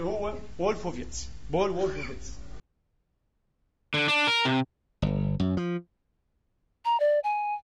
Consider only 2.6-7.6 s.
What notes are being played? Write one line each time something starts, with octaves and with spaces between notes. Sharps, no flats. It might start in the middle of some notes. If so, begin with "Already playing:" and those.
D3
D4
A#4
C3
G1
F#2
F3
A#5
D5
G#5